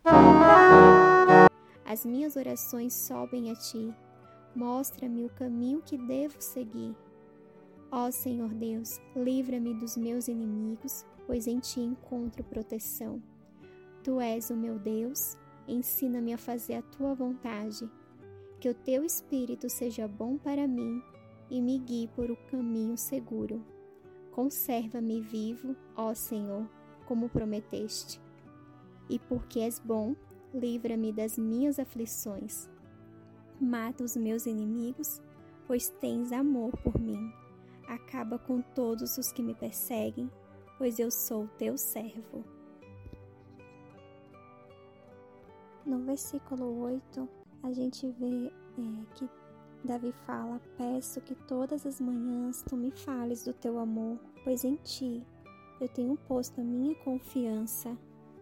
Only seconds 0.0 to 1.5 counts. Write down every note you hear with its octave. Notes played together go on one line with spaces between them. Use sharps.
E4
D#2 C#3 F#3 D#4
E4
G#4
F#4
E2 D#3 F#3
D#3 F#3 F#4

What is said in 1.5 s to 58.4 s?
As minhas orações sobem a ti. Mostra-me o caminho que devo seguir. Ó Senhor Deus, livra-me dos meus inimigos, pois em ti encontro proteção. Tu és o meu Deus, ensina-me a fazer a tua vontade. Que o teu espírito seja bom para mim e me guie por o caminho seguro. Conserva-me vivo, ó Senhor, como prometeste. E porque és bom, livra-me das minhas aflições. Mata os meus inimigos, pois tens amor por mim. Acaba com todos os que me perseguem, pois eu sou teu servo. No versículo 8, a gente vê é, que Davi fala: Peço que todas as manhãs tu me fales do teu amor, pois em ti eu tenho posto a minha confiança.